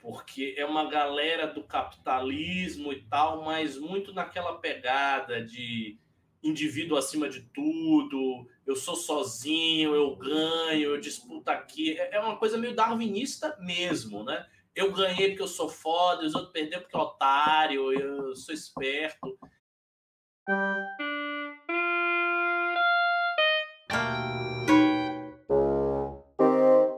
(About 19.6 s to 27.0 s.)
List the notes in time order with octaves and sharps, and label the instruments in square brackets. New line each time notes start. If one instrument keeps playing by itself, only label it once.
[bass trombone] G3 [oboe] G5
[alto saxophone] D4
F4
F5
D#5
[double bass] D#2 B2 [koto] A3 A#3 [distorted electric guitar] G5
[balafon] D#4 [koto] B4 C#5
[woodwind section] C#2
D#3 C4 G4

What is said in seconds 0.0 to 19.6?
porque é uma galera do capitalismo e tal, mas muito naquela pegada de indivíduo acima de tudo, eu sou sozinho, eu ganho, eu disputo aqui, é, é uma coisa meio darwinista mesmo, né? Eu ganhei porque eu sou foda, os outros perderam porque é otário, eu sou esperto.